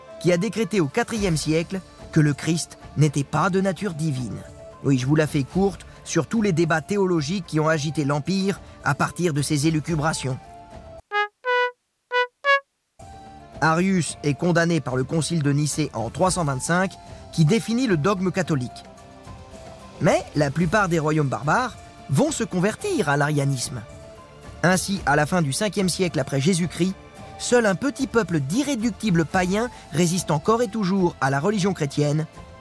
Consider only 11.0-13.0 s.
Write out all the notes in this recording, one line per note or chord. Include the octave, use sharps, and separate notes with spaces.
G#4
B4
B4
C#5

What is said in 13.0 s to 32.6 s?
Arius est condamné par le concile de Nicée en 325 qui définit le dogme catholique. Mais la plupart des royaumes barbares vont se convertir à l'arianisme. Ainsi, à la fin du 5e siècle après Jésus-Christ, seul un petit peuple d'irréductibles païens résiste encore et toujours à la religion chrétienne,